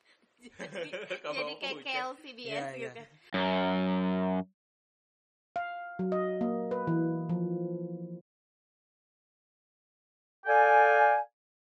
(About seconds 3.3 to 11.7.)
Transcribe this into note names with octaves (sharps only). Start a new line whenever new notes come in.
F#2
F5
F#3
D#5
A#3
B4
E3
F3
A4 D5 F5 G5 G#5